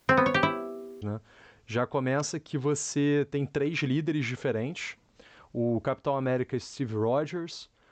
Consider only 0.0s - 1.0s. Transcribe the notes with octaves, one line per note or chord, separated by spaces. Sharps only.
C4
B3
C#5
G4
E4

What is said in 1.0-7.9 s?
Né? Já começa que você tem três líderes diferentes: o Capitão América Steve Rogers,